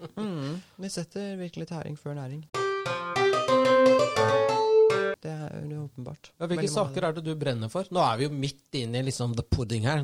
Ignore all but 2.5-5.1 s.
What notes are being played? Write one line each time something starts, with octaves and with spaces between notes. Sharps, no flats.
G4
F3
G4
D#5
C4
C4
C5
D5
A2
C#4
A4
G3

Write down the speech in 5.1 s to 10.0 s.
Det er jo åpenbart. Ja, hvilke Veldig saker er det du brenner for? Nå er vi jo midt inne i liksom the pudding her.